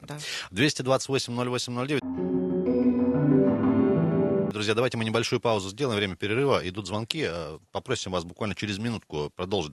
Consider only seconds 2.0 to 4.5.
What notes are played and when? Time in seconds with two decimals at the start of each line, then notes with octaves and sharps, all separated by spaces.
2.02 F2
2.18 F#3
2.34 F#3
2.50 F#3
2.66 B3
2.82 B3
2.99 F2
3.14 D3
3.31 G3
3.47 A2
3.63 A2
3.80 G3
3.95 E3
4.11 G3
4.27 G3